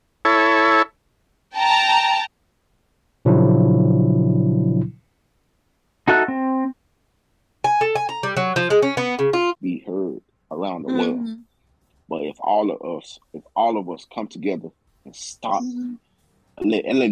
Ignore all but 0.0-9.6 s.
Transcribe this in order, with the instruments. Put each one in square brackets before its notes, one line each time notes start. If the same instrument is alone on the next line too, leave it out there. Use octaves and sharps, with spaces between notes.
[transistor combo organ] E4 A4 C#5
[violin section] G5 A5 A#5
[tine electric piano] A#2 C#3 F3 F#3 D4 E4
[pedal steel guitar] D#4 F#4 A4 E5 F#6
C4
[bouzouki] G#5
A4
G#5
A#5
G3
F#3
F3
G#3
C#4
B3
C#3
F4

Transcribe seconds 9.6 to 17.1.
be heard around the world. Mhm. But if all of us, if all of us come together and stop Mhm. and let, and let